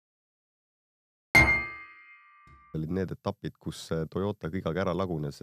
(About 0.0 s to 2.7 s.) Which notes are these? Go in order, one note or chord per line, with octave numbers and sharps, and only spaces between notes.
C7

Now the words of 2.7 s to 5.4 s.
olid need etapid, kus Toyota kõigega ära lagunes